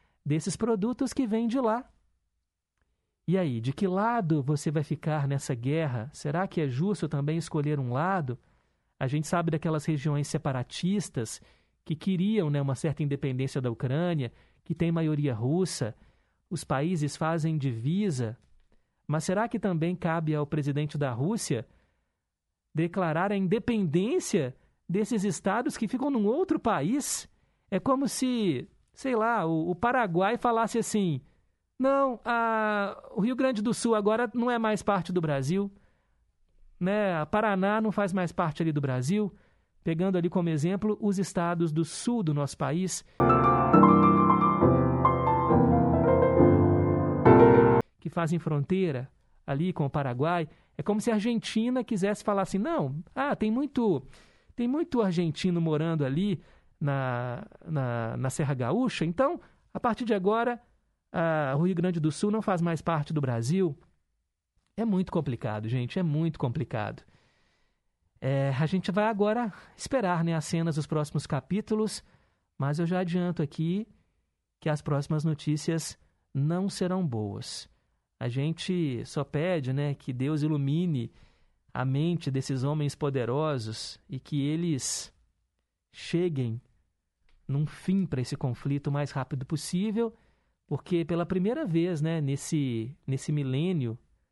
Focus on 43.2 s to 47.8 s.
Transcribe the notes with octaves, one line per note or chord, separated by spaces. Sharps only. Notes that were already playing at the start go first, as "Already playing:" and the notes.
Already playing: D2 C3 F3 A#3 F4 D6
E6
D6
D6
G2 E3 A#3 D4 E6
C6
D6
D6
D6
C6
D6
E2 C3 F3
C6
A5
F1 E2 E3 A#3 G5
F5
E5
A#4
C5
C5
G1 F2 D3 F3
C2 A#2 G3 A4
A#4
A#4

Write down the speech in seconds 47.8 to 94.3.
que fazem fronteira ali com o Paraguai. É como se a Argentina quisesse falar assim: não, ah, tem muito, tem muito argentino morando ali na, na, na Serra Gaúcha, então, a partir de agora, a, o Rio Grande do Sul não faz mais parte do Brasil. É muito complicado, gente, é muito complicado. É, a gente vai agora esperar né, as cenas dos próximos capítulos, mas eu já adianto aqui que as próximas notícias não serão boas. A gente só pede né, que Deus ilumine a mente desses homens poderosos e que eles cheguem num fim para esse conflito o mais rápido possível, porque pela primeira vez né, nesse, nesse milênio